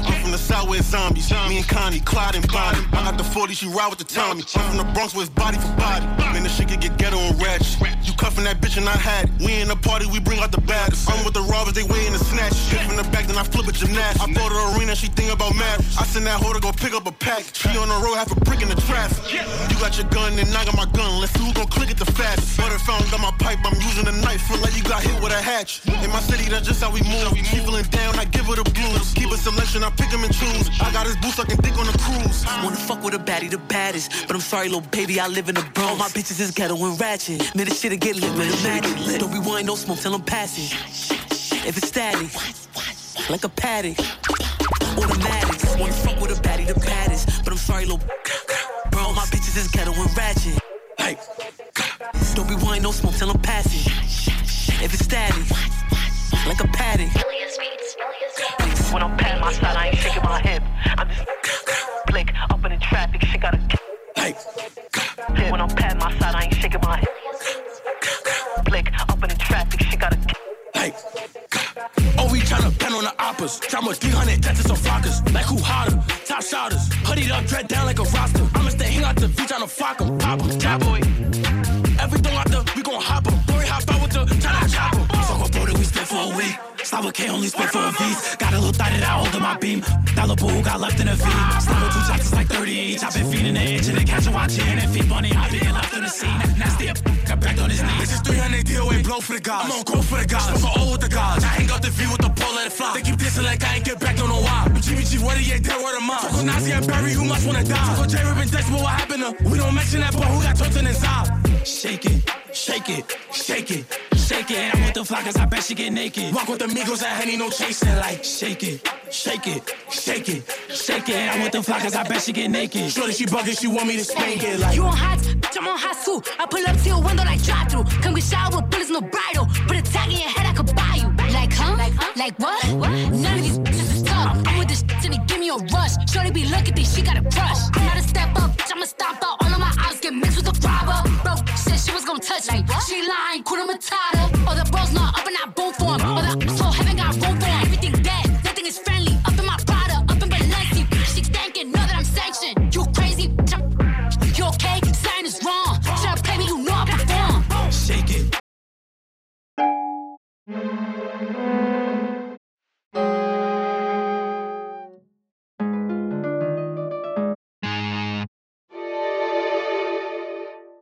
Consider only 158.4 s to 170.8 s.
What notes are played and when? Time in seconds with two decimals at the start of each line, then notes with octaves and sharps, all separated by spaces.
159.58 D4 D5 F#5 G#5
160.46 G#3 A3 C5
161.35 B3
162.95 F#3 G#3 G#4 G5
165.59 G#2
165.73 B4
165.89 F4
166.11 D3
166.23 D4
166.41 D#3
166.57 D#5
166.77 D5
166.91 D5
167.04 E5
167.16 G#2
167.63 G#2 G#3
168.73 F4 G4 A4 D5 D#5